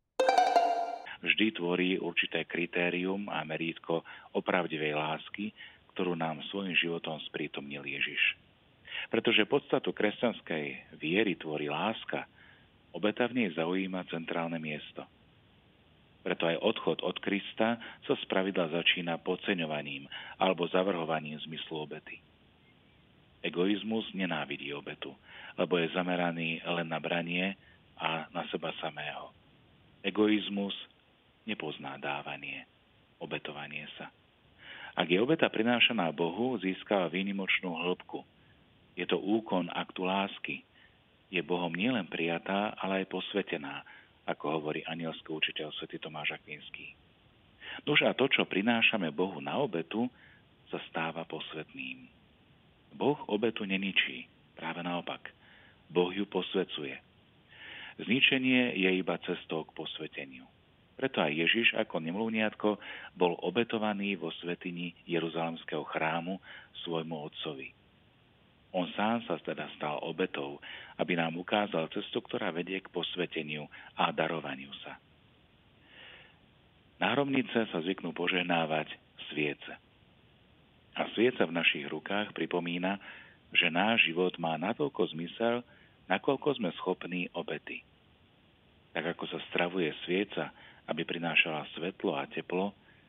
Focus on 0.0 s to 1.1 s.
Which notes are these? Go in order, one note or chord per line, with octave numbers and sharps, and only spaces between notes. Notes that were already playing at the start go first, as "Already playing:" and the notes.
C5
G5
F#5
G5
F5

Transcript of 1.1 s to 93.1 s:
vždy tvorí určité kritérium a merítko opravdivej lásky, ktorú nám svojim životom sprítomnil Ježiš. Pretože podstatu kresťanskej viery tvorí láska, obeta v nej zaujíma centrálne miesto. Preto aj odchod od Krista sa spravidla začína podceňovaním alebo zavrhovaním zmyslu obety. Egoizmus nenávidí obetu, lebo je zameraný len na branie a na seba samého. Egoizmus nepozná dávanie, obetovanie sa. Ak je obeta prinášaná Bohu, získava výnimočnú hĺbku– je to úkon aktu lásky. Je Bohom nielen prijatá, ale aj posvetená, ako hovorí anielský učiteľ svätý Tomáš Akvinský. Nož a to, čo prinášame Bohu na obetu, sa stáva posvetným. Boh obetu neničí, práve naopak. Boh ju posvecuje. Zničenie je iba cestou k posveteniu. Preto aj Ježiš ako nemluvniatko bol obetovaný vo svetini Jeruzalemského chrámu svojmu otcovi. On sám sa teda stal obetou, aby nám ukázal cestu, ktorá vedie k posveteniu a darovaniu sa. Na hromnice sa zvyknú požehnávať sviece. A svieca v našich rukách pripomína, že náš život má natoľko zmysel, nakoľko sme schopní obety. Tak ako sa stravuje svieca, aby prinášala svetlo a teplo,